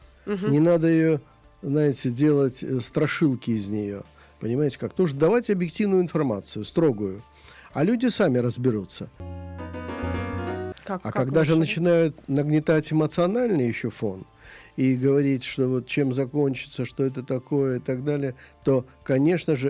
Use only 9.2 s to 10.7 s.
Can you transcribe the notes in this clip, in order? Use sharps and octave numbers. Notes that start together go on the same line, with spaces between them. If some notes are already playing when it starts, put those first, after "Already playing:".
Already playing: F2 C#4 F4
B3 D#4
B3 D#4
A#3 C#4
B3
F2 A#3 C#4
A#3 C#4
F#2
F#2 F4
D#4 F#4